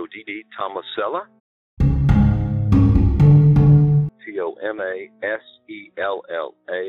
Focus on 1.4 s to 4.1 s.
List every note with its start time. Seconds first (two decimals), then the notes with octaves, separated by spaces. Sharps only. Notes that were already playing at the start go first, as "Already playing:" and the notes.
1.80 C#3
2.09 G#2
2.72 F#2
2.95 F4
3.20 D3
3.56 D3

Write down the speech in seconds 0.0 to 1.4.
O D D, Tomasello,